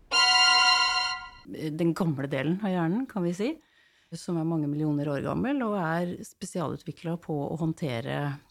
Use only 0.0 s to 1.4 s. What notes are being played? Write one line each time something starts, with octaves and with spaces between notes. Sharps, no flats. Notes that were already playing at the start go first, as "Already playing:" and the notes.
F#5 B5 C6 F6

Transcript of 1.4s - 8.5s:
den gamle delen av hjernen, kan vi si. Som er mange millioner år gammel, og er spesialutvikla på å håndtere